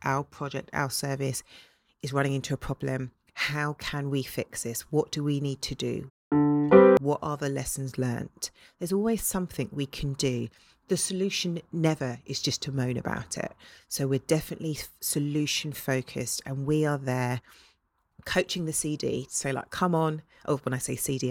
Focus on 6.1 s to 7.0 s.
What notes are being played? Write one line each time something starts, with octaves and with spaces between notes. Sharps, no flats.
D3
G3 C4 G4 B4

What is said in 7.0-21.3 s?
What are the lessons learnt? There's always something we can do. The solution never is just to moan about it. So we're definitely solution focused and we are there coaching the CD So, like, come on. Oh, when I say CD,